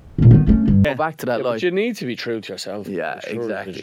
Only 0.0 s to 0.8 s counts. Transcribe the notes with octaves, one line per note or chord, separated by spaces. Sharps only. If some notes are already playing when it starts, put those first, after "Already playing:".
E2 A#2
D#3 B3
A3 C#4
G2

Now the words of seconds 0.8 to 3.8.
Yeah. go back to that Yeah, life. but you need to be true to yourself. Yeah, Sure, exactly.